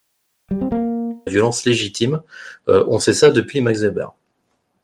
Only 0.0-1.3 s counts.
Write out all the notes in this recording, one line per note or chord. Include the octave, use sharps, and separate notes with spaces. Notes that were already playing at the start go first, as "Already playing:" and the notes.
G3
C4
A#3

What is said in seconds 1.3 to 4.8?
violence légitime. Euh, on sait ça depuis Max Weber.